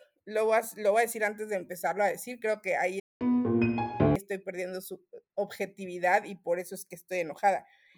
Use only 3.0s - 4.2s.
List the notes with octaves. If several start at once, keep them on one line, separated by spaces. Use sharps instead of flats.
B3
A#2
D#7
G#5
D2